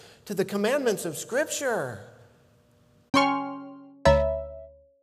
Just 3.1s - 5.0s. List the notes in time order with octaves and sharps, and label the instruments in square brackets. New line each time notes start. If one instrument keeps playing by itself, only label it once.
[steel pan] C#4 C#6 [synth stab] G5 C6 F6
[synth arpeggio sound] D2 A#5 B5 [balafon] C#5 [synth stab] E5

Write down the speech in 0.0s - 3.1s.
to the commandments of Scripture,